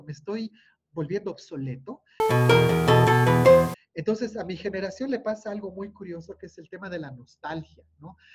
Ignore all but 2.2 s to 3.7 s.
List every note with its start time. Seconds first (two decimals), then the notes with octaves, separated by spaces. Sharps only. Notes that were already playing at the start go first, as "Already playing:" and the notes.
Already playing: A4
2.30 B2
2.49 E2 A#4
2.69 E2
2.88 B2 A4
3.07 B2 A4
3.27 E2 B4
3.45 E2 C5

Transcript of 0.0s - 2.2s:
¿Me estoy volviendo obsoleto?